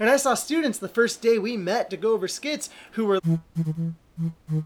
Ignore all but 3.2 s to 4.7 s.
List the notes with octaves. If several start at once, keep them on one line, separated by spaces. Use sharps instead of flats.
E3
E3
D#3
E3
E3
D#3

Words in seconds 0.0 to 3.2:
And I saw students the first day we met to go over skits who were